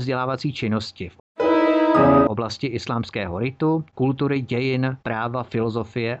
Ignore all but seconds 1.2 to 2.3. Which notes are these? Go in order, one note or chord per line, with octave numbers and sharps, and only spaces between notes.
D#4 E4 B4
E2 C#3 D#6